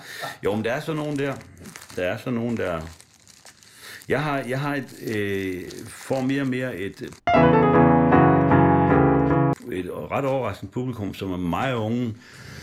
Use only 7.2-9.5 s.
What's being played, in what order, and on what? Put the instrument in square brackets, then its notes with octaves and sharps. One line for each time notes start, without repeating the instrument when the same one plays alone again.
[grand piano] F5
E2 C#3 E3 E5
B4
A4
G#4
E2 C#3 E3
F#2 C#3 E3 F#4
F#2 C#3 E3
D2 C#3 E3 G4
C#3 E3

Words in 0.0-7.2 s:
Jo, men der er så nogen der. Der er så nogen der... Jeg har, jeg har et, øh, får mere og mere et,